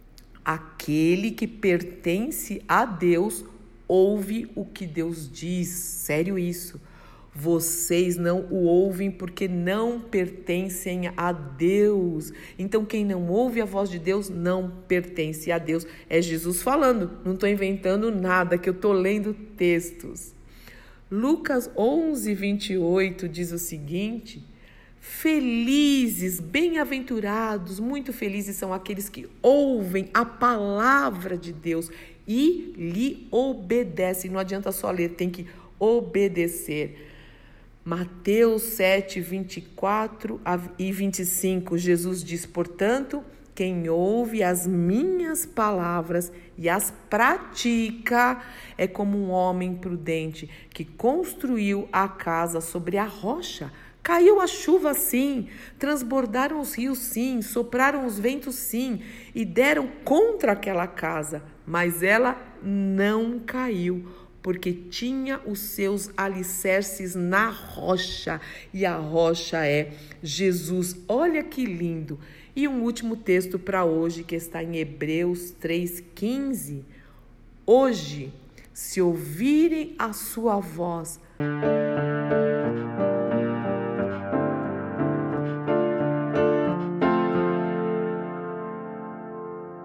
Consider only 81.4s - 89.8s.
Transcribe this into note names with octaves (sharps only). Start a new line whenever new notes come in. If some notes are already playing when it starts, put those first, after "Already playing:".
Already playing: D3
A3 D4
D3
A3 D4
A#2
G3 D4
A#2
G3 D4
G2
D3 A3 C4 E4
G2
D3 A3 C4 E4
D3
A3 D4 F4 A4
D3
A3 D4 F4 A4
F3
A3 C4 F4 A4
F3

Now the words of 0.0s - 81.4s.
Aquele que pertence a Deus ouve o que Deus diz. Sério isso. Vocês não o ouvem porque não pertencem a Deus. Então, quem não ouve a voz de Deus não pertence a Deus. É Jesus falando, não estou inventando nada, que eu estou lendo textos. Lucas 11, 28 diz o seguinte: Felizes, bem-aventurados, muito felizes são aqueles que ouvem a palavra de Deus e lhe obedecem. Não adianta só ler, tem que obedecer. Mateus 7, 24 e 25, Jesus diz: Portanto, quem ouve as minhas palavras e as pratica é como um homem prudente que construiu a casa sobre a rocha. Caiu a chuva sim, transbordaram os rios sim, sopraram os ventos sim e deram contra aquela casa, mas ela não caiu porque tinha os seus alicerces na rocha, e a rocha é Jesus. Olha que lindo! E um último texto para hoje que está em Hebreus 3:15. Hoje, se ouvirem a sua voz,